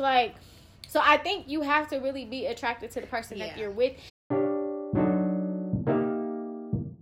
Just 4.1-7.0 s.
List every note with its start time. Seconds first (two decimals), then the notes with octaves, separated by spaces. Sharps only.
4.30 D4 G4 C#5 F5
4.95 F#3 D4 D#4 F#4 A4
5.87 A#3 D#4 G4 E5 F5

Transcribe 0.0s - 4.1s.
Like, so I think you have to really be attracted to the person that you're with.